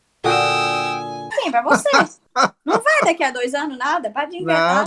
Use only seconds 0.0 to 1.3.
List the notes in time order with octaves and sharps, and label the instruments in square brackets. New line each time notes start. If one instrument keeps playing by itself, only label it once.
[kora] A#2 D3 F#4 [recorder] G5 [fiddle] G#5 [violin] D#6 E6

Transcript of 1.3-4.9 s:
quem? Pra você. não vai daqui a dois anos nada? Para de inventar.